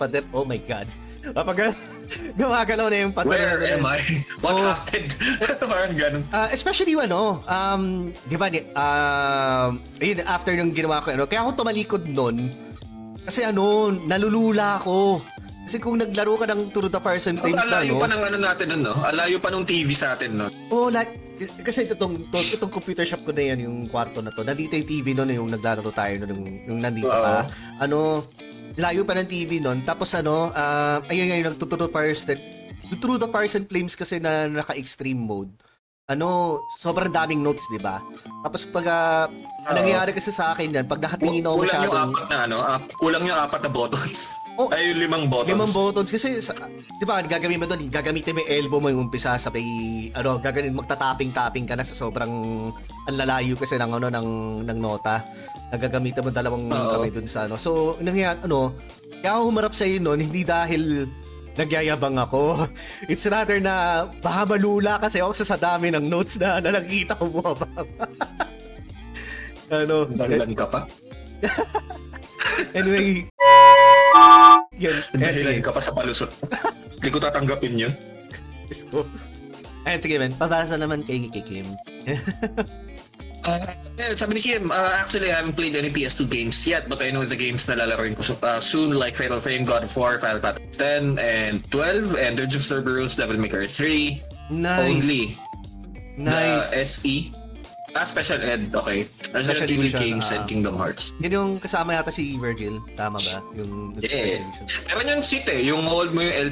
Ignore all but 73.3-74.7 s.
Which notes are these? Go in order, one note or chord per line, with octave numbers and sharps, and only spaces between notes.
C#5 B5
E4 F#5 A5 D6